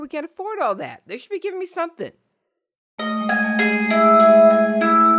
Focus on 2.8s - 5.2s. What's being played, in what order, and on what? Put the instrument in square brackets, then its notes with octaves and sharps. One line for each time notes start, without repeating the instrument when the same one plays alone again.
[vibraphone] A3 [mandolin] D#5
[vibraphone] G#3
[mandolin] G#5
[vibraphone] A3
[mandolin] G#4
[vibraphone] G#3
[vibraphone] A3 [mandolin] E4
[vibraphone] G#3 [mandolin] G#4
[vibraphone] G#3 [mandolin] G#5
[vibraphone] A3 [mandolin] E4